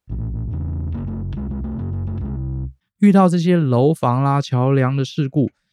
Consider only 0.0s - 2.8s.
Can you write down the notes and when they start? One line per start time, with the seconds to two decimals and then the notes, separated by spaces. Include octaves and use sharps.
0.10 A#1 A2
0.51 E1 E2 C#3
0.94 F#1 F2 C#3 A#3
1.07 A3
1.36 C2 C3 G#3
1.51 G#3
1.64 A3
1.78 F#1 F#2 C#3 A#3
1.93 A#3
2.07 A3
2.21 C2 C3 G#3